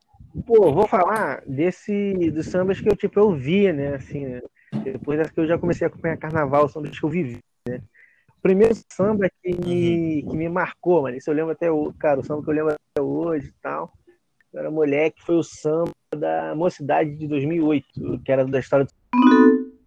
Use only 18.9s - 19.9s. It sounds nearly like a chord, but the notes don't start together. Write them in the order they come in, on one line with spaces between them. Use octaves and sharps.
B3 C4 D#4 F#4 A4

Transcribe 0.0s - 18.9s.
Pô, vou falar desse dos sambas que eu tipo eu via, né? Assim, né? depois que eu já comecei a acompanhar carnaval, sambas que eu vivi, né? O primeiro samba que me, que me marcou, mano, isso eu lembro até o cara, o samba que eu lembro até hoje e tal. Eu era moleque, foi o samba da Mocidade de 2008, que era da história de